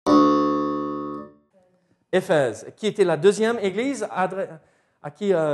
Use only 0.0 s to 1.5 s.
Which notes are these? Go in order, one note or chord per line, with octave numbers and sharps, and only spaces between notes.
D2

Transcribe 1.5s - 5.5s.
Éphèse. Qui était la deuxième église à qui